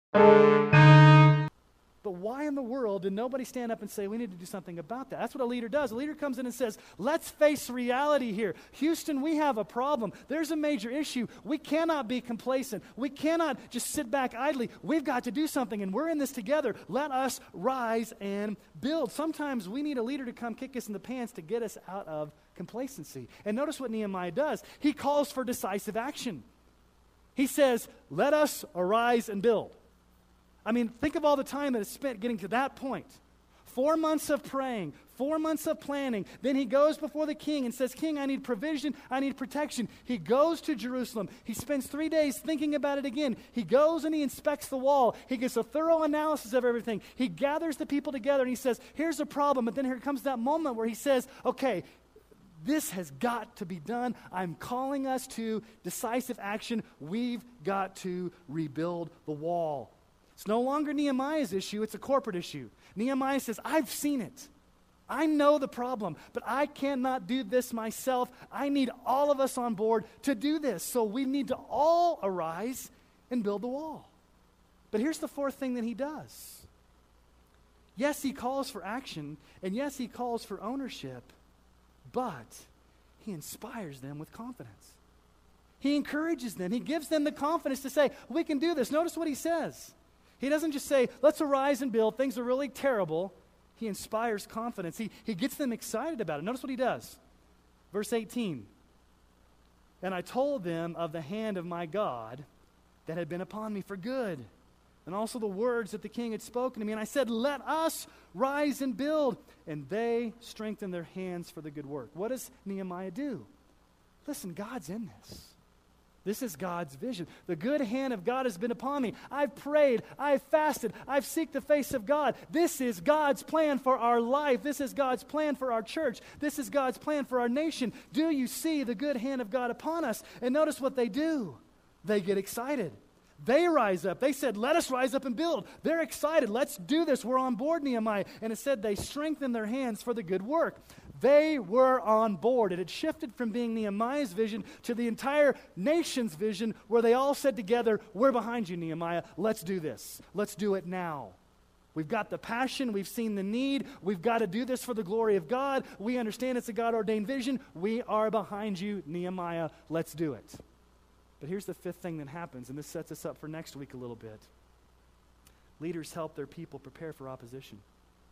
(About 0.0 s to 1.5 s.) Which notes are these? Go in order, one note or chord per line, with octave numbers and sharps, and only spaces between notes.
D3 G#3 A4
D3 D#4 D#7